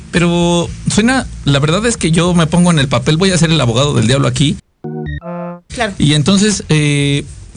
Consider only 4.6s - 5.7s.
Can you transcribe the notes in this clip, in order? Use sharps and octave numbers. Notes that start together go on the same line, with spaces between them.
D#3 A#3 F#4
D2 D3 A#6
F3 E5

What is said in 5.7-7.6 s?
Claro. Y entonces eh,